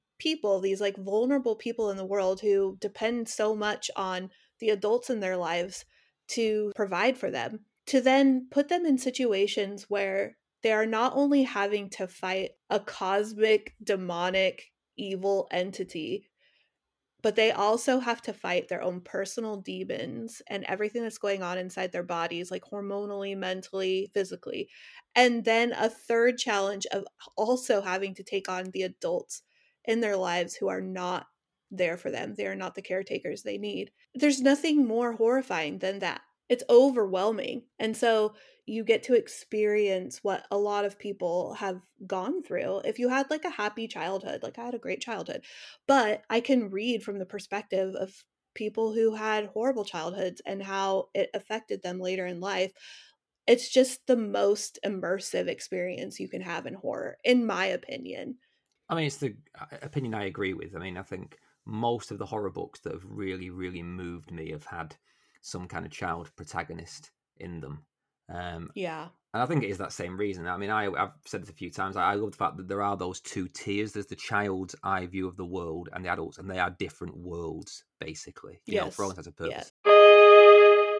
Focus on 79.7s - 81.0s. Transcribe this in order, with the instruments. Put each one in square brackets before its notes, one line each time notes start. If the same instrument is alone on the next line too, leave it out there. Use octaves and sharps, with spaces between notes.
[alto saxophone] G#4 [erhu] D#5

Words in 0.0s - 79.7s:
people these like vulnerable people in the world who depend so much on the adults in their lives to provide for them to then put them in situations where they are not only having to fight a cosmic demonic evil entity but they also have to fight their own personal demons and everything that's going on inside their bodies, like hormonally, mentally, physically. And then a third challenge of also having to take on the adults in their lives who are not there for them. They are not the caretakers they need. There's nothing more horrifying than that it's overwhelming. And so you get to experience what a lot of people have gone through. If you had like a happy childhood, like I had a great childhood, but I can read from the perspective of people who had horrible childhoods and how it affected them later in life. It's just the most immersive experience you can have in horror, in my opinion. I mean, it's the uh, opinion I agree with. I mean, I think most of the horror books that have really, really moved me have had some kind of child protagonist in them. Um, yeah. And I think it is that same reason. I mean, I, have said this a few times. I, I, love the fact that there are those two tiers. There's the child's eye view of the world and the adults, and they are different worlds, basically, you yes. know, for all intents and purposes.